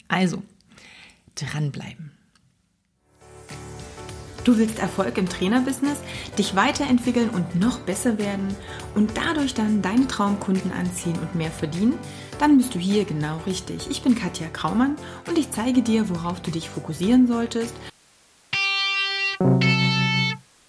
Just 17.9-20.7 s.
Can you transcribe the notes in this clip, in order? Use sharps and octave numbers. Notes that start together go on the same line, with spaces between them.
G4
C3 F#3
A4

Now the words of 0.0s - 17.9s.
Also, dranbleiben. Du willst Erfolg im Trainerbusiness, dich weiterentwickeln und noch besser werden und dadurch dann deine Traumkunden anziehen und mehr verdienen? Dann bist du hier genau richtig. Ich bin Katja Kraumann und ich zeige dir, worauf du dich fokussieren solltest